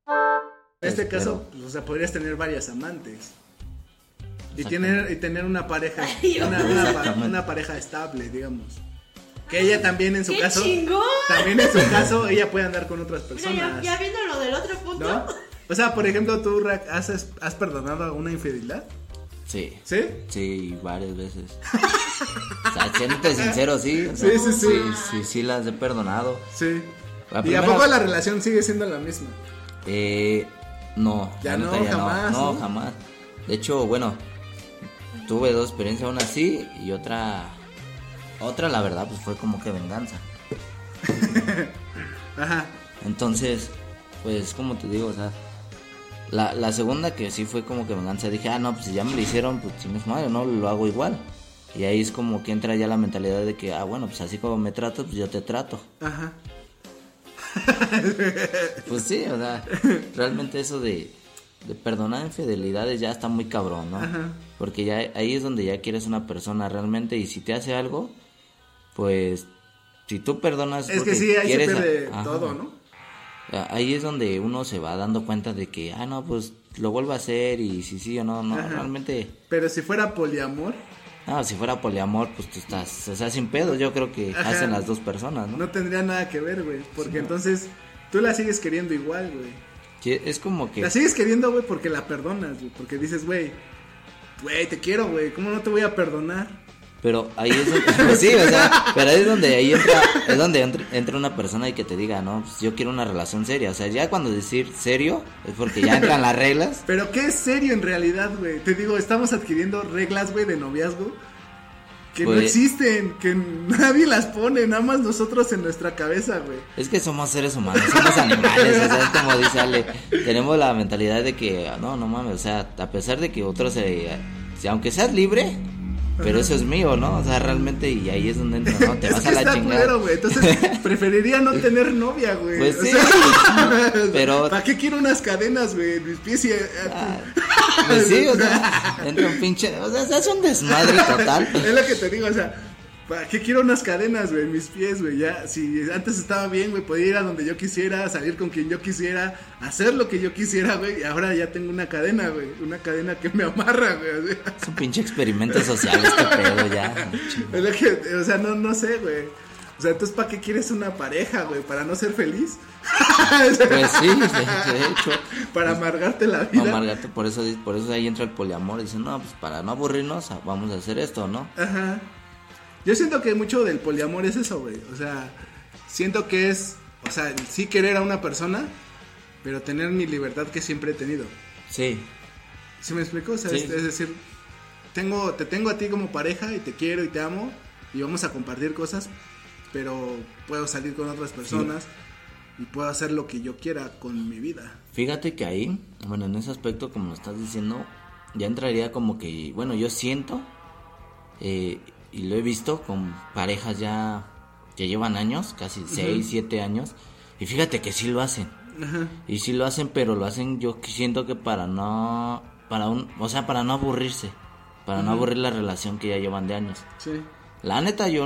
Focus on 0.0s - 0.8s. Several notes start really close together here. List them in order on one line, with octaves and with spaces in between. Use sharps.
D4 C5 A4